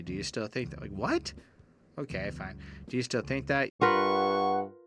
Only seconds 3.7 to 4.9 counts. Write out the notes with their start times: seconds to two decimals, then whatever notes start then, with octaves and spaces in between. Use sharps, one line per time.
3.81 G2 F4 A#4 B4 F#5 C#6